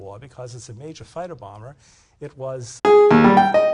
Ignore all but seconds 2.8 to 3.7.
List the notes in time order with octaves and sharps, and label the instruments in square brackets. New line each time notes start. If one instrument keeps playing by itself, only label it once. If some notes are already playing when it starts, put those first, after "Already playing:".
[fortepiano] G#4
D#2
G3
G5
D#5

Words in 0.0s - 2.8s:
war because it's a major fighter bomber. It was